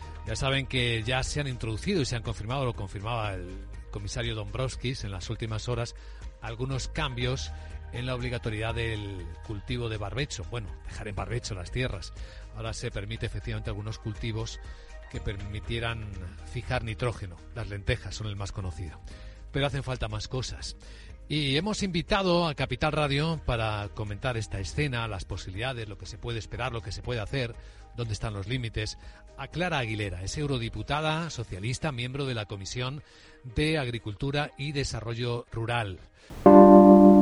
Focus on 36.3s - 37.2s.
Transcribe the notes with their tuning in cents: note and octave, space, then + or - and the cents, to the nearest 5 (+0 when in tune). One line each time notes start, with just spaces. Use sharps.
G3 +0 D4 +0 F4 +0